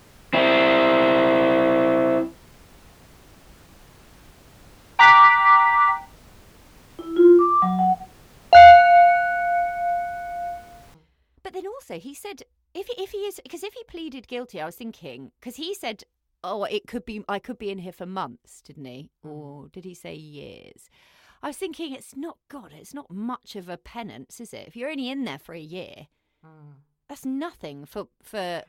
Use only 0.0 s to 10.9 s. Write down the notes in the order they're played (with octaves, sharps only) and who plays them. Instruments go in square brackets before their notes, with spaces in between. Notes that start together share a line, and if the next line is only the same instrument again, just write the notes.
[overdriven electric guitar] C4 E4
[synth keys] G5 A#5 D6 F#6 B6
[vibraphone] E4
F4
D6
F#3
F#5
[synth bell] F5 F#6 C#7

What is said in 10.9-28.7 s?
But then also he said if he, if he is because if he pleaded guilty, I was thinking because he said, "Oh, it could be I could be in here for months," didn't he? Hmm. Or did he say years? I was thinking it's not God. It's not much of a penance, is it? If you're only in there for a year, hmm. that's nothing for for.